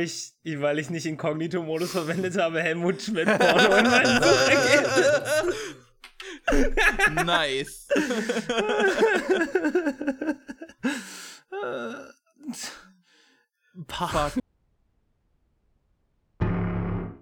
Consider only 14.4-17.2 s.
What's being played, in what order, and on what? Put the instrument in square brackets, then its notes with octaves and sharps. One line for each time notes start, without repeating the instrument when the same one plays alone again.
[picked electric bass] D1 G#2 F3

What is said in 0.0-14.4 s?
ich, weil ich nicht Inkognito-Modus verwendet habe, Helmut Schmidt Porno in meinem Suchergebnis. Nice. Fuck,